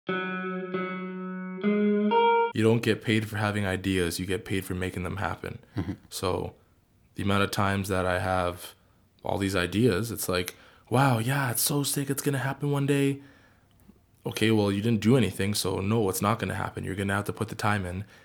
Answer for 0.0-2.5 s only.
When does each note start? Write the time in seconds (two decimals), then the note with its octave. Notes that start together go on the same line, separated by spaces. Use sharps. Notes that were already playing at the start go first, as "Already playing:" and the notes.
0.09 F#3
0.74 F#3
1.64 G#3
2.11 A#4